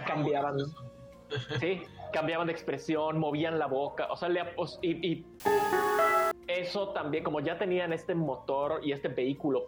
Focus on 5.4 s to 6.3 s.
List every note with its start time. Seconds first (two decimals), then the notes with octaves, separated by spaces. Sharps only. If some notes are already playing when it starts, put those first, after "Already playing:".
5.45 G#4 A5
5.73 F#4
5.99 E5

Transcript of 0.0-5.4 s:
cambiaban, sí, cambiaban de expresión, movían la boca, o sea, y,